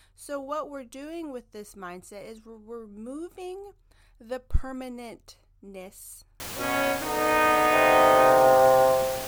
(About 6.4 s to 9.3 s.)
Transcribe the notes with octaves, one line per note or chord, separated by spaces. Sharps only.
B2 C#4
D3 B3 D#4
C3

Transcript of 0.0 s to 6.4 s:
So, what we're doing with this mindset is we're removing the permanentness